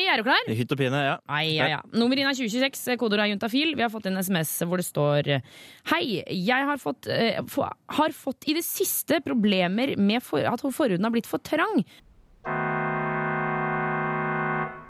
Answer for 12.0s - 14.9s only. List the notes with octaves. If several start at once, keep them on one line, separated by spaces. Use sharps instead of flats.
D#3 A3 B3 F#4 C5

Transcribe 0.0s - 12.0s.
Er du klar? I hytt og pine, ja. Ai, ja, ja. Nummer inn er 2026, kodeord er juntafil. Vi har fått en SMS hvor det står Hei, jeg har fått, eh, få- har fått i det siste problemer med for, at forhuden har blitt for trang.